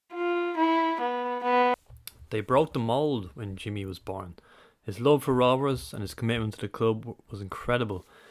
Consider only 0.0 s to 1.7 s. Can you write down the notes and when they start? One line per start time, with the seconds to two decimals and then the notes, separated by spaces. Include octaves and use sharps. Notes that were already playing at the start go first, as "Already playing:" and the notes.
0.14 F4
0.57 E4
1.00 B3
1.43 B3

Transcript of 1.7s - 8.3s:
They broke the mould when Jimmy was born. His love for Rovers and his commitment to the club was incredible.